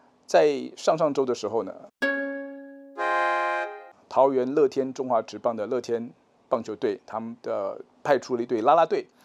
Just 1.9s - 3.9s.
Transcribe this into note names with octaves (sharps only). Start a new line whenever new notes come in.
C#4 C#5
F4 G#4 C5 D#5 G5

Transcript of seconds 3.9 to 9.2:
桃园乐天中华职棒的乐天。棒球队他们的派出了一队啦啦队，